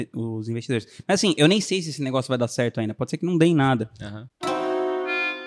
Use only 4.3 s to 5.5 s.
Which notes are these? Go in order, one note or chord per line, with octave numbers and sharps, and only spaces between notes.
C4 D#4 E4 F#4
F4